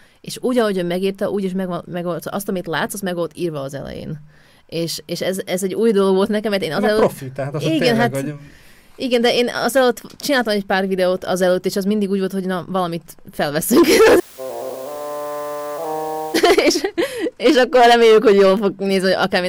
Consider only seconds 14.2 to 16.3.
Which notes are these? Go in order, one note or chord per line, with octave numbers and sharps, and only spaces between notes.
C3
A#2
C3
B2
C3
D3
E3
D#3